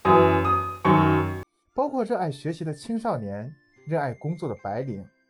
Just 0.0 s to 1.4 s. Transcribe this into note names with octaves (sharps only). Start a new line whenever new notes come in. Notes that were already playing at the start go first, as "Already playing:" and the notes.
F#2 E3 D#6
D#6
F#2 D#3 F#3 C#6